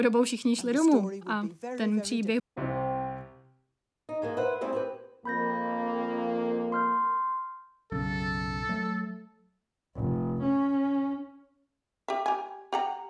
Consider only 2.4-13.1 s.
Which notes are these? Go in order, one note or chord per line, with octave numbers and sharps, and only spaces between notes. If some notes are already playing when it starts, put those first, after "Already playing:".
C2 C3 C4
D#4
G#2 G#3 A#3
B4 C5 E5 F#5
G3 A3 C4 E4 G#4
C4 G4 B4
F2 A#3 B5 G6 A#6
C6 F6 G6
B1 F#2 C#3 A4
F#3 A3
F1
C#4
G4 E5
G4 G#5
G4 F#5 A#5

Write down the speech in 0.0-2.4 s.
dobou všichni šli domů a ten příběh